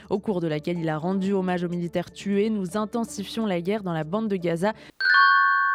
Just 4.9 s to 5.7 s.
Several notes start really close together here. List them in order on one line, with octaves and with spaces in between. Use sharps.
G6 F#6 A6 C#6